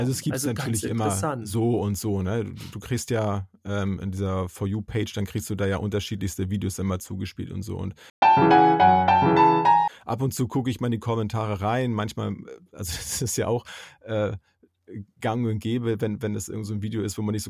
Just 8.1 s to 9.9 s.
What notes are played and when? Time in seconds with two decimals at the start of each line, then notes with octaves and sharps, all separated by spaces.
8.22 G5 A5
8.37 C#3 E3
8.50 F#5 G#5
8.79 F#2 F#5 G#5
9.08 G5 A5
9.22 C#3 E3
9.36 A5 B5
9.65 G#5 A#5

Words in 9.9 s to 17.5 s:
ab und zu gucke ich mal in die Kommentare rein. Manchmal, äh, also es ist ja auch äh, gang und gäbe, wenn, wenn es irgend so ein Video ist, wo man nicht so